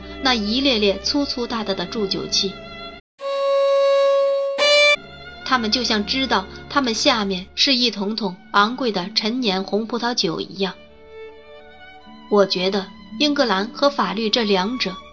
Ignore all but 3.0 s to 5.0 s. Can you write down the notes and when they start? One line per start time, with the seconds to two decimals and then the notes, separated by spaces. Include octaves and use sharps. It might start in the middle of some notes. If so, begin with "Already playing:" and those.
3.21 C#5
4.59 D5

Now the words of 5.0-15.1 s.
他们就像知道他们下面是一桶桶昂贵的陈年红葡萄酒一样。我觉得英格兰和法律这两者